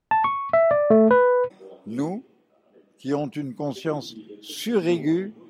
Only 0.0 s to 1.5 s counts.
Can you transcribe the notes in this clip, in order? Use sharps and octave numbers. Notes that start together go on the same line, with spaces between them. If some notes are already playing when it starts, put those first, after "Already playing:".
A5
C#6
E5
D5
A3
B4